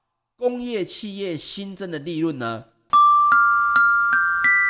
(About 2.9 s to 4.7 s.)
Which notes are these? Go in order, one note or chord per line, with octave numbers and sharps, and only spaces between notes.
D6
F6
F6
G6
B6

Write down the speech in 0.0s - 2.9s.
工业企业新增的利润呢，